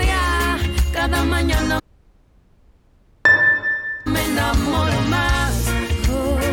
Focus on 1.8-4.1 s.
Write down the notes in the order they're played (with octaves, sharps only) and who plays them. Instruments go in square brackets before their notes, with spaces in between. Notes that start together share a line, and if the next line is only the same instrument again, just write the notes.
[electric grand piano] A6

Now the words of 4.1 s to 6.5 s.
me enamoro más. Oh,